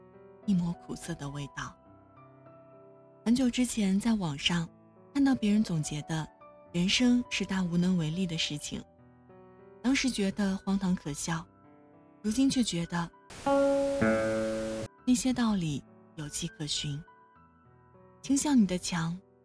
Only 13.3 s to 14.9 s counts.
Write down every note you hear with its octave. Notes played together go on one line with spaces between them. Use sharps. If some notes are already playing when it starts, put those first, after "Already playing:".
C#4
A2